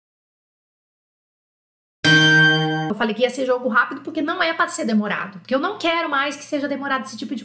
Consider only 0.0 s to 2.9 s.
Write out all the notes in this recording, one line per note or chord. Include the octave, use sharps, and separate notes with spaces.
D#3 G6